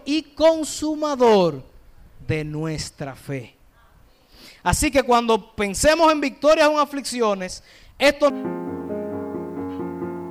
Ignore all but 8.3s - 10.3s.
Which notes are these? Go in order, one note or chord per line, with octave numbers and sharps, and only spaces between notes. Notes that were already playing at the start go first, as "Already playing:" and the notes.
Already playing: G#3 C4
F3
F#2
G#3
F#2
F3
F#2
F3
F3